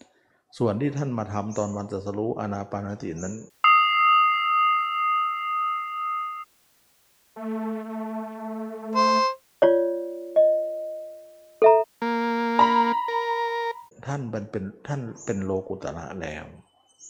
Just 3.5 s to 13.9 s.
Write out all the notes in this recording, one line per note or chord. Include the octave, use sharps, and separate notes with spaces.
D#6 E6 C7
A3
C5
F4 C#5 D5
D#5
A4 E5 A#5
A#3
A#5 B5
A#4